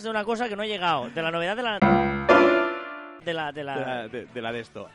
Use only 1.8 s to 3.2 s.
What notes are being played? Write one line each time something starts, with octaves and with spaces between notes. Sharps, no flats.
C#2
C#4 D4 E4 F4 B4 D5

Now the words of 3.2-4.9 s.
De la, de la- de la de, de la de esto.